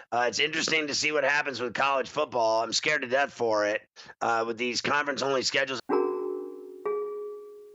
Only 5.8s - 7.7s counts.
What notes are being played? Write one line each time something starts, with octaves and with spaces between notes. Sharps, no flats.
C#4 D4 F#4 G#4 A#4 A#5
G#4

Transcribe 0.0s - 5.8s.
Uh, it's interesting to see what happens with college football. I'm scared to death for it uh, with these conference only schedules.